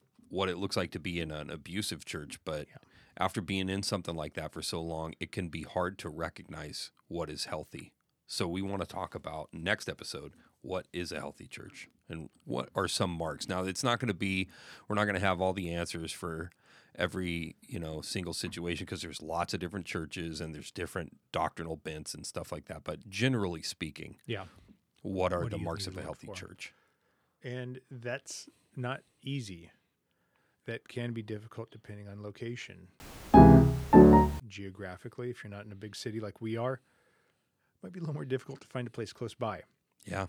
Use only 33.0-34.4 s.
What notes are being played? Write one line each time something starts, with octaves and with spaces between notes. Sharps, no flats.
C#2 C3 E3 G#5
D2 D3 F#3 A5
A#5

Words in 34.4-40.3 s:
Geographically, if you're not in a big city like we are, it might be a little more difficult to find a place close by. Yeah.